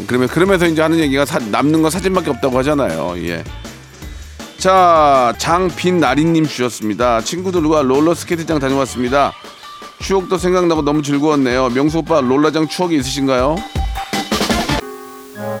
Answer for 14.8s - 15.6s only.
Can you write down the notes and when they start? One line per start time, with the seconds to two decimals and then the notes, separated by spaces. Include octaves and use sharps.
14.81 C4 F#4 G#4
15.35 A2 G#3 G#6